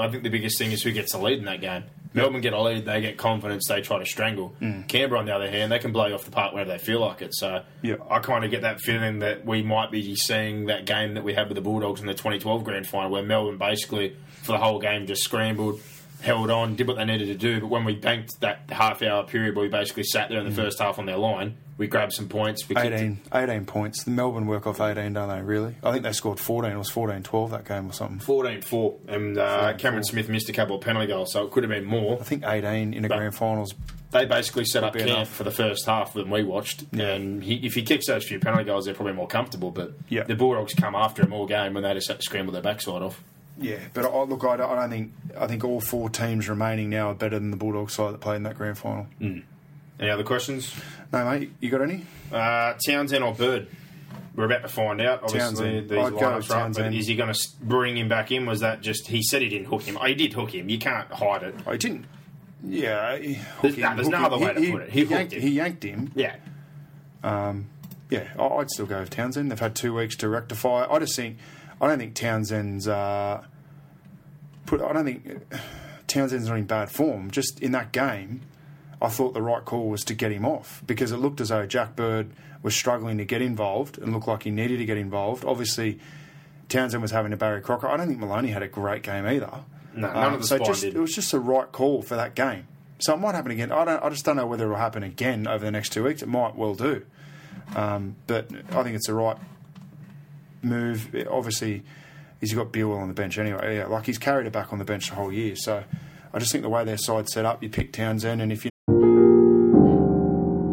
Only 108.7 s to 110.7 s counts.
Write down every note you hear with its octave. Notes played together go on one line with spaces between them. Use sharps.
A#1 A#2 F3 A#3 A#4
G#4
G4 A#4
F1 D#2 D3 G3 C4